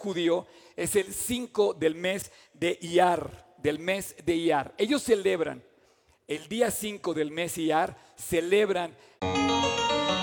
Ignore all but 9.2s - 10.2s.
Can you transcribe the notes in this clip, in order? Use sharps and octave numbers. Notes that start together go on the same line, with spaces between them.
F#2
G#4
A#3
C#5
A#4
D4
F#3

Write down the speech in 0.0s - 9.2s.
judío es el 5 del mes de Iyar, del mes de Iyar. Ellos celebran el día 5 del mes Iyar, celebran